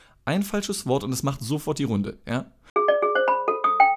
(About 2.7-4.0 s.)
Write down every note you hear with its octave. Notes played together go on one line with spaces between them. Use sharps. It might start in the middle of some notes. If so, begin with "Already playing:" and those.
G#4
D5
G#4
C5
B5
A4
D#6
G5